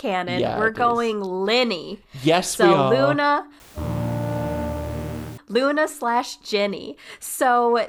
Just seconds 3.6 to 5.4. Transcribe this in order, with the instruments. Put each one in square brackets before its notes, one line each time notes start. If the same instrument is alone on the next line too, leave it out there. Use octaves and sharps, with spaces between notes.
[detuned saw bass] D#2 [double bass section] A#2 D3 F3 [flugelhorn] D4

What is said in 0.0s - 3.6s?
canon. Yeah, we're it is. going Linny. Yes, we So are. Luna,